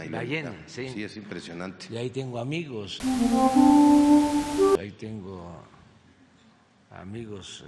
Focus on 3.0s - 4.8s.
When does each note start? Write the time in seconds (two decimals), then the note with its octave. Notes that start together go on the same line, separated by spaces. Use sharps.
3.03 C4
3.17 A#3
3.29 C4
3.55 D4
4.58 G4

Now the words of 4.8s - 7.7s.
ahí tengo amigos